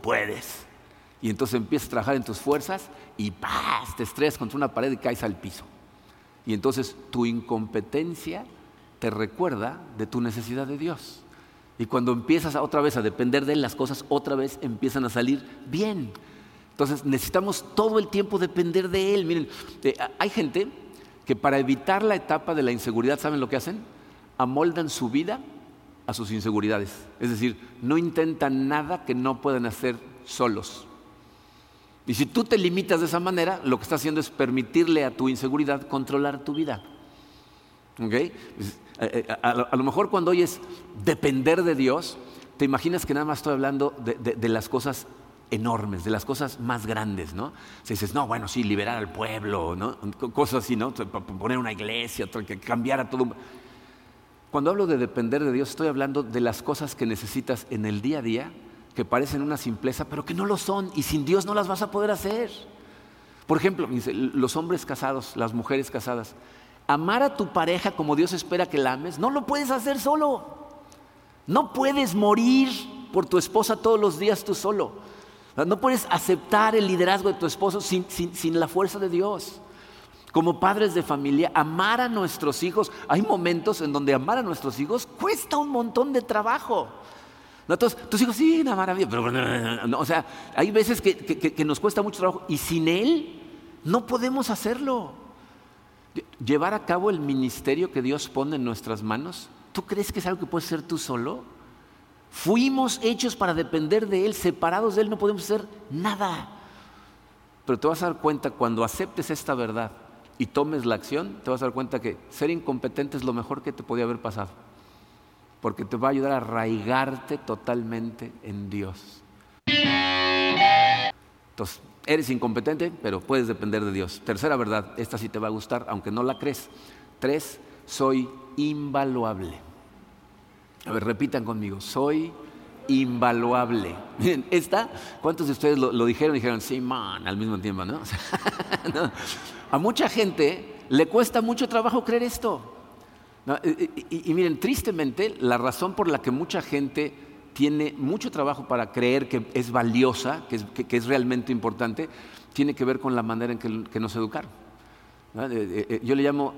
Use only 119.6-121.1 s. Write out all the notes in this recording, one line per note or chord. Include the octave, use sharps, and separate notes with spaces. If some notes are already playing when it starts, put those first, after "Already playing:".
D4
C#4 F#4
D#5 F#5 G5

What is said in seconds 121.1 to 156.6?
Entonces, eres incompetente, pero puedes depender de Dios. Tercera verdad, esta sí te va a gustar, aunque no la crees. Tres, soy invaluable. A ver, repitan conmigo, soy invaluable. Miren, esta, ¿cuántos de ustedes lo, dijeron? Dijeron, sí, man, al mismo tiempo, ¿no? A mucha gente le cuesta mucho trabajo creer esto. Y, miren, tristemente, la razón por la que mucha gente tiene mucho trabajo para creer que es valiosa, que es, realmente importante, tiene que ver con la manera en que, que nos educaron. Eh, eh, eh, yo le llamo